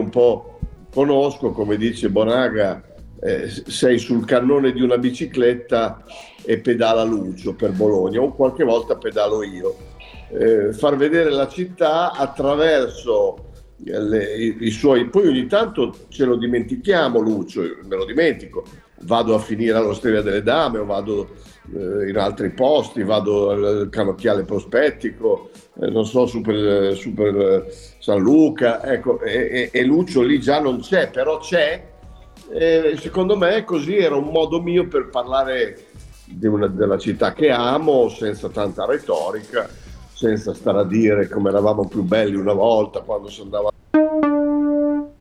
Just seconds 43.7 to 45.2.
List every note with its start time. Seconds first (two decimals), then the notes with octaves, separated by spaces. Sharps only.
43.94 D#4
44.23 D4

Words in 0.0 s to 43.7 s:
un po' conosco, come dice Bonaga, eh, sei sul cannone di una bicicletta e pedala Lucio per Bologna o qualche volta pedalo io. Eh, far vedere la città attraverso le, i, i, suoi... Poi ogni tanto ce lo dimentichiamo Lucio, me lo dimentico, vado a finire all'Osteria delle Dame o vado eh, in altri posti, vado al Canocchiale Prospettico, eh, non so, Super, super San Luca, ecco, e, e, e Lucio lì già non c'è, però c'è e secondo me così era un modo mio per parlare una, della città che amo senza tanta retorica, senza stare a dire come eravamo più belli una volta quando si andava